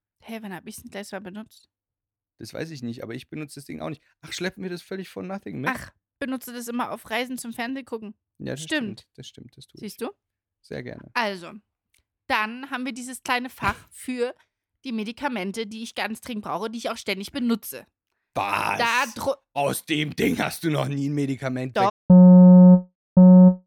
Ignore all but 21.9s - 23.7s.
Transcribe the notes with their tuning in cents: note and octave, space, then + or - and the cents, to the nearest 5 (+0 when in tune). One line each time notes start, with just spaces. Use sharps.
F#3 -35
F#3 -20